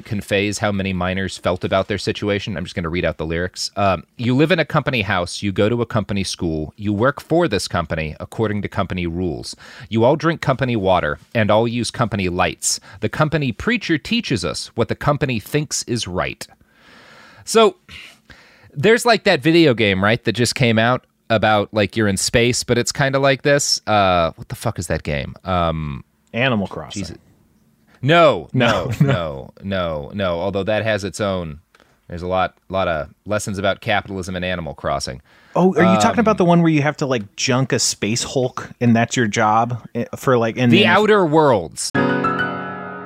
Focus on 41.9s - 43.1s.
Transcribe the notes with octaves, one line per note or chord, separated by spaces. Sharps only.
C#3 F#3 B3 G#6
F#6
E6
F#6